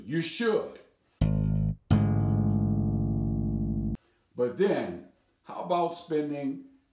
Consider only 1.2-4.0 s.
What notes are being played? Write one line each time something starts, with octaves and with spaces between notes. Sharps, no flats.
G#1
A1 G#2 D3 G#3